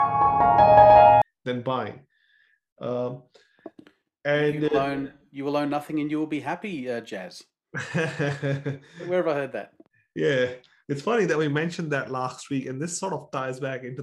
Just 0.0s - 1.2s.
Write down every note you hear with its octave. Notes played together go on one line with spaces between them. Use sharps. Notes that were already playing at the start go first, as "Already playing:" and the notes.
Already playing: F5 G#5 C#6
G#5 C#6
F5 A#5
D#5 G#5
D#5 G#5
G#5
F5 A#5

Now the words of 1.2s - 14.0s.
than buying. Um, and you will, own, you will own nothing and you will be happy, uh, Jazz. Where have I heard that? Yeah, it's funny that we mentioned that last week, and this sort of ties back into